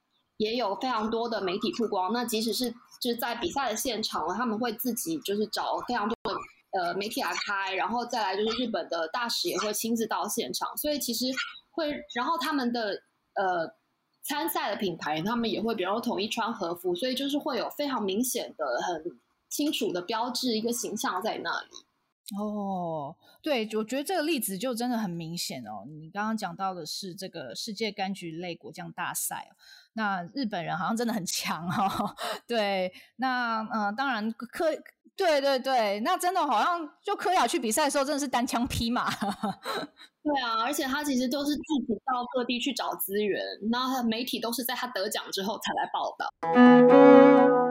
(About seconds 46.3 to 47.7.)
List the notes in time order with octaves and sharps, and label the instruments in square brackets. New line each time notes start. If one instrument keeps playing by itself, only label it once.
[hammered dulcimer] E3
[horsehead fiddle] B3
[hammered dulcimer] E3
[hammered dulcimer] B3 [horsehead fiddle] C#4
[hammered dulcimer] B3
B3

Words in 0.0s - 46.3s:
也有非常多的媒体曝光。那即使是就是在比赛的现场，他们会自己就是找非常多的呃媒体来拍，然后再来就是日本的大使也会亲自到现场。所以其实会，然后他们的呃参赛的品牌，他们也会比如说统一穿和服，所以就是会有非常明显的、很清楚的标志一个形象在那里。哦，对，我觉得这个例子就真的很明显哦。你刚刚讲到的是这个世界柑橘类果酱大赛哦。那日本人好像真的很强哦，对，那嗯、呃，当然科对对对，那真的好像就科雅去比赛的时候，真的是单枪匹马。对啊，而且他其实都是自己到各地去找资源，那媒体都是在他得奖之后才来报道。